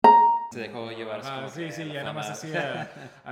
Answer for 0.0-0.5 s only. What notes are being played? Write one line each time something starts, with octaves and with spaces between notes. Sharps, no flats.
A#5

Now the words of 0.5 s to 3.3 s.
Se dejó llevar, como sí, sí, ya nomás hacía